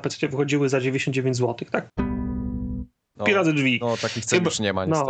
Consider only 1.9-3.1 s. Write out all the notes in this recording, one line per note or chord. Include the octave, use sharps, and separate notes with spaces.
D1 B1 G3 B3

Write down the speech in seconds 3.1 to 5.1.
No, Pi razy drzwi. No takich cen Chyba- już nie ma niestety.